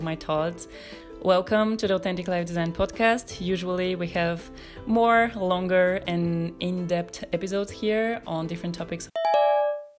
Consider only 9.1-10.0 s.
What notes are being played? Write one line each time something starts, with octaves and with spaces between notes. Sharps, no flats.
E5
G#5
D5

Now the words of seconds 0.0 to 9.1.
my thoughts. Welcome to the Authentic Life Design Podcast. Usually, we have more longer and in depth episodes here on different topics